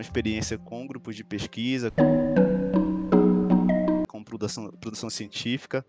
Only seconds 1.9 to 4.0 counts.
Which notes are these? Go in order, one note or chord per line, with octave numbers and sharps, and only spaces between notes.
D#3 B3 D#4 C#5
F#3 C#4 B4
F#3 D#4
F#3 B3 D#4 G#4
F#3 B3 D#4
D#5
D#4